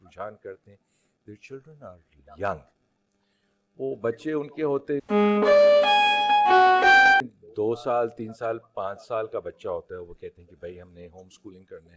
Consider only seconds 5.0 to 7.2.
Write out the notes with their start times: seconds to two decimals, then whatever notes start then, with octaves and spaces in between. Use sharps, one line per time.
5.10 G#3
5.44 D5
5.86 G#5
6.47 F#4
6.84 G5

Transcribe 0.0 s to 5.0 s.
رجحان کرتے ہیں دیر چلڈرن آر ینگ وہ بچے ان کے ہوتے